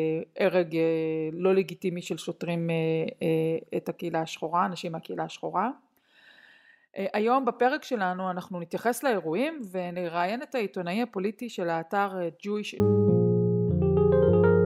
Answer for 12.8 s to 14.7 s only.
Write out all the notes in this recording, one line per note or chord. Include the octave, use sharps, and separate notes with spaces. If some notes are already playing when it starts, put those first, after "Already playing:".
Already playing: G#2 G3 G#4
A#2 F3
F2 D3 F3
G4
G#4
C5
A#4
G2 F3
G#4
A#4